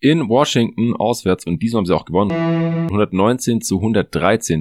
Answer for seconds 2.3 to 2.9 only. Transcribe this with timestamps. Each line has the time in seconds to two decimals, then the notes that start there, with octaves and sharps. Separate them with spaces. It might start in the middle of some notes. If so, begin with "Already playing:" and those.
Already playing: E3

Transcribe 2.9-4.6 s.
119 zu 113.